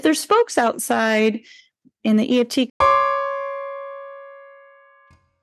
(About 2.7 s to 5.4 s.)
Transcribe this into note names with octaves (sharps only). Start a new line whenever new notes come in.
C#5 C6 D6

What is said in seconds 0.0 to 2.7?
there's folks outside in the EFT